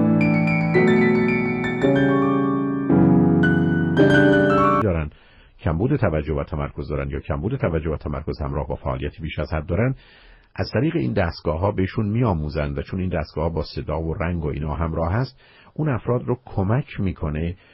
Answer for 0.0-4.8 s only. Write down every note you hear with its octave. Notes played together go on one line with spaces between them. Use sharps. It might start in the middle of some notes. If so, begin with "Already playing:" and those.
Already playing: A2 E3 A3 D4
D7
C#7
D7
C#7
B2 F#3 A3 B6
A6
C#7
B6
C#7
D7
C#7
A6
C#3 G3 C#4 A6
G6
C#6
D6
F#2 C#3 E3 B3
F#6
C#3 G3 D4 G6
G6
F#6
F#6
E6
C#6
D6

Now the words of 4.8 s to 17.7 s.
دارن کمبود توجه و تمرکز دارن یا کمبود توجه و تمرکز همراه با فعالیتی بیش از حد دارن از طریق این دستگاه ها بهشون میآموزند و چون این دستگاه ها با صدا و رنگ و اینا همراه هست اون افراد رو کمک می‌کنه